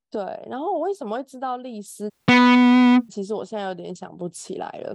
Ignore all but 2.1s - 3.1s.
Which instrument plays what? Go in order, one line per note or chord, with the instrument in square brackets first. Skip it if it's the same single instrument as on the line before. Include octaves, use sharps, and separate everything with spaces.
[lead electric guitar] B3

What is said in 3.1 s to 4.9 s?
其实我现在有点想不起来了。